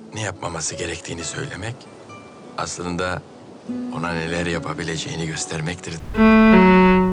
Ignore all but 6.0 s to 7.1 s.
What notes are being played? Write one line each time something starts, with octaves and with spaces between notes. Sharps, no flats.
A3
F#3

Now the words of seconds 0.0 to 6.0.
ne yapmaması gerektiğini söylemek, aslında ona neler yapabileceğini göstermektir